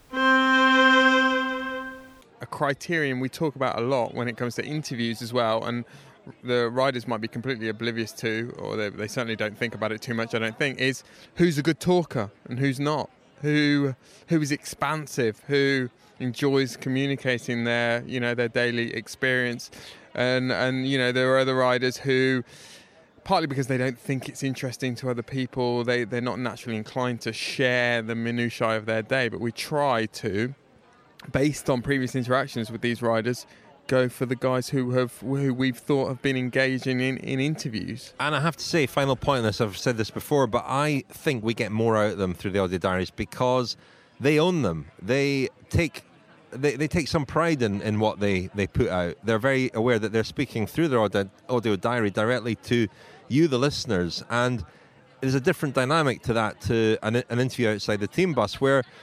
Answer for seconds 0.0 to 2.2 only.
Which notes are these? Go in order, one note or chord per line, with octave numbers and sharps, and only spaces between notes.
C4 C5